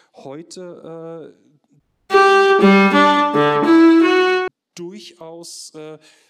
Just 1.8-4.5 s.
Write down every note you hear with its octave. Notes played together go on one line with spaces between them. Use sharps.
G4
G3
D4
D3
E4
F#4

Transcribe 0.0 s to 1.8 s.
heute äh,